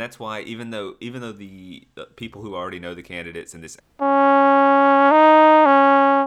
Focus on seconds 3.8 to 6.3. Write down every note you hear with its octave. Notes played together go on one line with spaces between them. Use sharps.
C#4
D#4
C#4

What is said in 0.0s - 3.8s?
that's why even though even though the, the people who already know the candidates in this